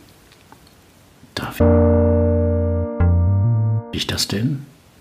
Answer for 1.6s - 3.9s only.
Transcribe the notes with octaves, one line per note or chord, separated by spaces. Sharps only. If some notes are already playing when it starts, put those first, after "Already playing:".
Already playing: F2 A#3 D4
F2
G2
A#2
A2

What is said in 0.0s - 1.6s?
Darf